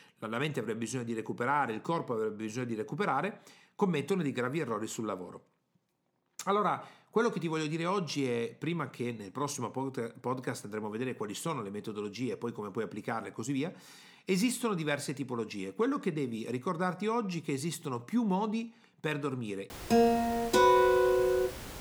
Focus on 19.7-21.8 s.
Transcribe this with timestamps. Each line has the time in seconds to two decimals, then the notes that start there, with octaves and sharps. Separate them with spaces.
19.90 A#3
20.53 F#4 B4 C5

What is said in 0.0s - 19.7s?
la mente avrebbe bisogno di recuperare, il corpo avrebbe bisogno di recuperare, commettono dei gravi errori sul lavoro. Allora, quello che ti voglio dire oggi è, prima che nel prossimo podcast andremo a vedere quali sono le metodologie e poi come puoi applicarle e così via, esistono diverse tipologie. Quello che devi ricordarti oggi è che esistono più modi per dormire.